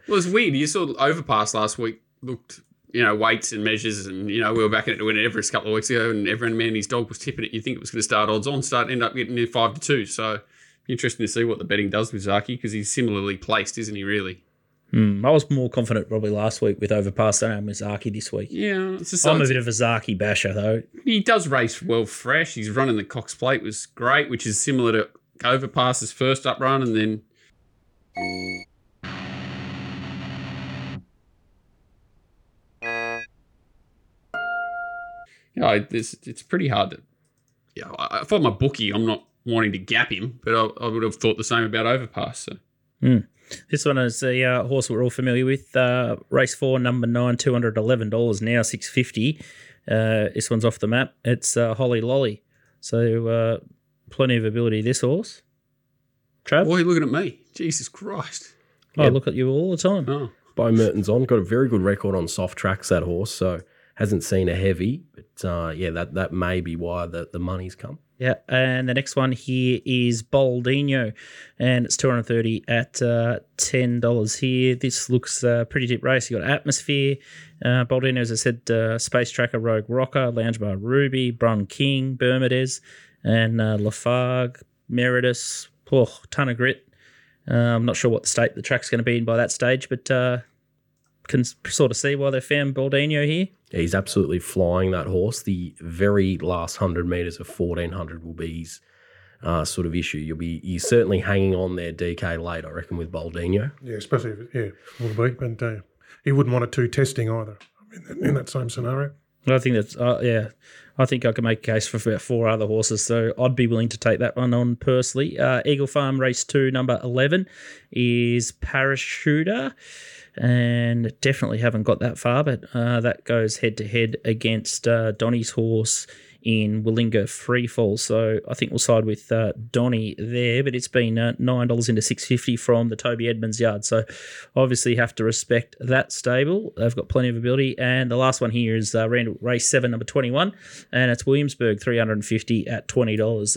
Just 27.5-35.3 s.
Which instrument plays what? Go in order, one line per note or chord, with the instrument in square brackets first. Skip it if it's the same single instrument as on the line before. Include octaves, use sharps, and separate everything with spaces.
[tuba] F#2 [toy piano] E4 F5 [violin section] C#7
[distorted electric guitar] C2 F#2
[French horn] A#2 [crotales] G#6 B6 D#7
[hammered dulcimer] F5